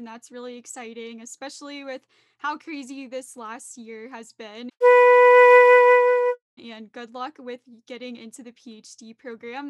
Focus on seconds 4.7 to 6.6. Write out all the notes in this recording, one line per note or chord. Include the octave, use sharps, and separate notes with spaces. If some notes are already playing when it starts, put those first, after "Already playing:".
B4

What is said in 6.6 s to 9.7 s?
And good luck with getting into the PhD program.